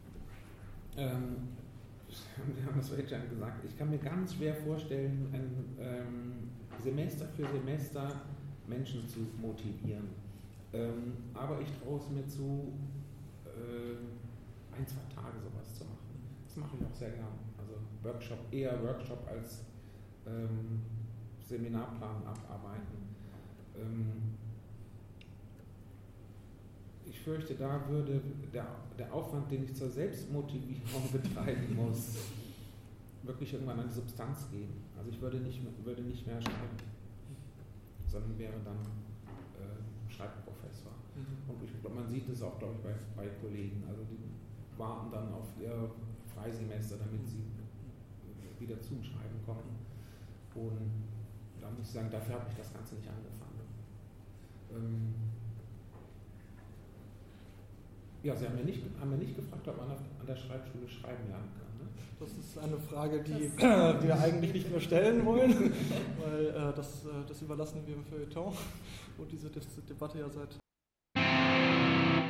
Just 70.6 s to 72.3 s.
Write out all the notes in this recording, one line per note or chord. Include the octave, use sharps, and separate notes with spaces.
E3 C4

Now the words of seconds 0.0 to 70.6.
ähm, wir haben das vorhin schon gesagt, ich kann mir ganz schwer vorstellen, ein ähm, Semester für Semester Menschen zu motivieren. Ähm, aber ich traue es mir zu, äh, ein, zwei Tage sowas zu machen. Das mache ich auch sehr gern. Also Workshop, eher Workshop als ähm, Seminarplan abarbeiten. Ähm, ich fürchte, da würde der, der Aufwand, den ich zur Selbstmotivierung betreiben muss, wirklich irgendwann an die Substanz gehen. Also ich würde nicht, würde nicht mehr schreiben, sondern wäre dann äh, Schreibprofessor. Mhm. Und ich glaube, man sieht es auch, glaube ich, bei, bei Kollegen. Also die warten dann auf ihr Freisemester, damit sie wieder zum Schreiben kommen. Und da muss ich sagen, dafür habe ich das Ganze nicht angefangen. Ähm, ja, Sie haben ja nicht, haben ja nicht gefragt, ob man an der Schreibschule schreiben lernen kann. Ne? Das ist eine Frage, die das wir eigentlich nicht mehr stellen wollen, weil äh, das, äh, das überlassen wir im Feuilleton, wo diese Debatte ja seit.